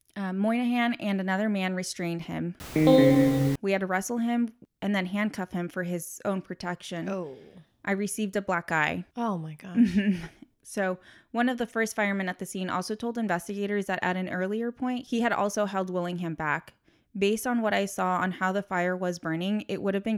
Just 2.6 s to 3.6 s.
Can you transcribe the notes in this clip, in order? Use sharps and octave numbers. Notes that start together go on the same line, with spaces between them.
D#3
C4
C#3